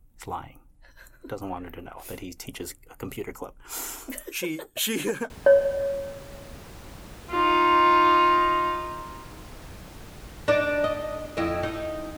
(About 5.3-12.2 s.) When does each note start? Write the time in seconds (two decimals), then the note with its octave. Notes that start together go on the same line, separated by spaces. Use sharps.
5.46 C#5
7.30 D#4 F4
10.48 D4 D#4 D5
10.84 D#5
11.37 F2 E4 D#5
11.63 D#4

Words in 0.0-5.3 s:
He's lying doesn't want her to know that he teaches a computer club. She she